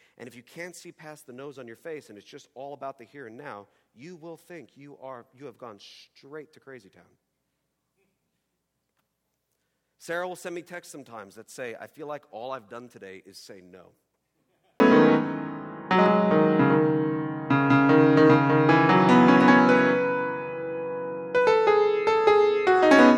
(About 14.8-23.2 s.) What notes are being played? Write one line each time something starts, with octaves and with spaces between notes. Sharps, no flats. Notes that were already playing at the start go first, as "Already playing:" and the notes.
Already playing: E3 F#3 G#3 A3 B3 C#4
D#3
F#3
G#3
F#3
D#3
C#3
D#3
C#3
C#3
D#3
D#3
C#3
D#3
E3
F#3
B3
C#4
B3
C#4
B4
B4
A4
G#4
A4
G#4
F#4
D#4
C#4
B3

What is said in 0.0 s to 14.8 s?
And if you can't see past the nose on your face and it's just all about the here and now, you will think you, are, you have gone straight to crazy town. Sarah will send me texts sometimes that say, I feel like all I've done today is say no.